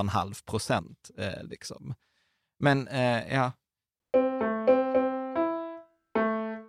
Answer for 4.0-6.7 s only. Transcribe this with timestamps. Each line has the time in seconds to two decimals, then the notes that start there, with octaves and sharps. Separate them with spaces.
4.14 C4
4.41 A3
4.67 C4
4.95 C4
5.36 E4
6.15 A3